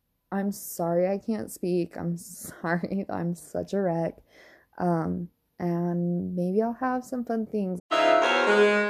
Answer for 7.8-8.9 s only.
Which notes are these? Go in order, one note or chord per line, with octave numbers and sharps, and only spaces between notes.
C#3 E3 D#4 F4 E5
E2 B3 F#4 A#4 C5 C#5
G#3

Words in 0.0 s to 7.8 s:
I'm sorry I can't speak. I'm sorry I'm such a wreck. Um, and maybe I'll have some fun things.